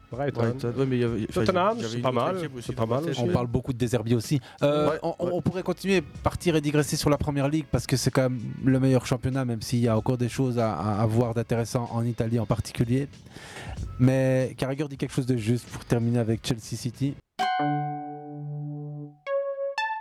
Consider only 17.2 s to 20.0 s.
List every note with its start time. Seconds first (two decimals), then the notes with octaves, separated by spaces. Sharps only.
17.39 F#5 G5 C6
17.59 D3
19.27 C#5
19.78 A5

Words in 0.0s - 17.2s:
Brighton. Brighton. Ouais, mais il y avait- Tottenham, c'est pas mal, aussi pas ma mal. On parle beaucoup de Deserbi aussi. Euh, Ouais, on, on- ouais. on pourrait continuer, partir et digresser sur la première ligue parce que c'est quand même le meilleur championnat, même s'il y a encore des choses à, à- à voir d'intéressant en Italie en particulier. Mais Carragher dit quelque chose de juste pour terminer avec Chelsea City.